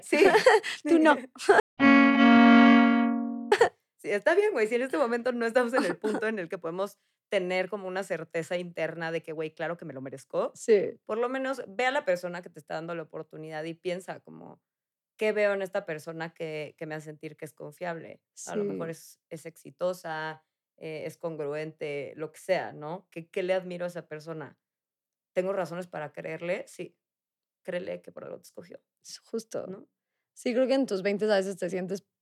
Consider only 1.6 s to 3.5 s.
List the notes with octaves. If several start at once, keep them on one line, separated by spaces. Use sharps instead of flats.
A#3 C#4
A#3 C#4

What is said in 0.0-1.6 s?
Sí. Tú no.